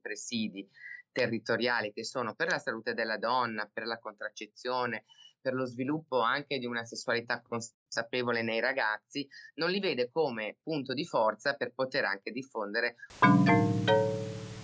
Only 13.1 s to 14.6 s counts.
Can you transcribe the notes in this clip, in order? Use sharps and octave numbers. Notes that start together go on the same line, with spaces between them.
B2 D3 F#3 G#3 C#4 D4
A2 D#4 A#4 F5 A6
A4 C#5 F#5 A#5